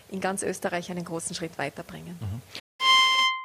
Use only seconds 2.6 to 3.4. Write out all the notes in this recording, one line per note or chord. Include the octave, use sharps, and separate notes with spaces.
C6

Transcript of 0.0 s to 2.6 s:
in ganz Österreich einen großen Schritt weiterbringen. Mhm.